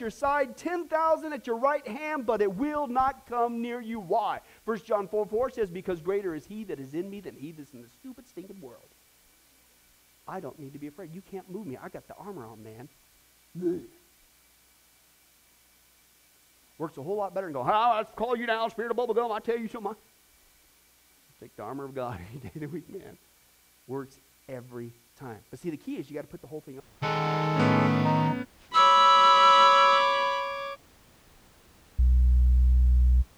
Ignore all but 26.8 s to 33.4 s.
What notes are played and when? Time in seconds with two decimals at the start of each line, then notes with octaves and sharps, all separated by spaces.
27.02 D#3 G#3 A4 F#5
27.56 A2 A3 B3 C#4
28.04 D#4
28.74 C#5 B5 D6 E6
31.99 B1